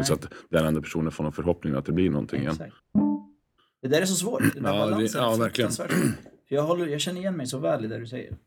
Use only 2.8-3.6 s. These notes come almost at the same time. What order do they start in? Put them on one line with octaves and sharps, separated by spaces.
G#3 C4 D4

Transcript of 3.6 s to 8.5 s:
Det där är så svårt. Den där Ja, det- balansen ja, är verkligen. Jag, håller, jag känner igen mig så väl i det du säger.